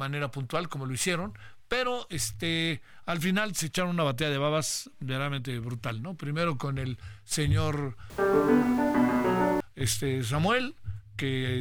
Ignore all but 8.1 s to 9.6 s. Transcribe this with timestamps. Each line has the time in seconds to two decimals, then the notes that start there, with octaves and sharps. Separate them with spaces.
8.18 G3
8.33 D3
8.48 B3
8.63 B3
8.78 D4
8.94 B2
9.09 B2
9.24 F#3
9.40 D4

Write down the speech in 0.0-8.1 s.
manera puntual como lo hicieron, pero este al final se echaron una batalla de babas verdaderamente brutal, ¿no? Primero con el señor